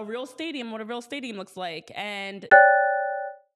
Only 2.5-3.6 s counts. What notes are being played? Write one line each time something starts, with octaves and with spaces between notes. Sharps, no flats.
C#5 D5 G5 F#6 A6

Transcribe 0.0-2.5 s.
a real stadium, what a real stadium looks like. And,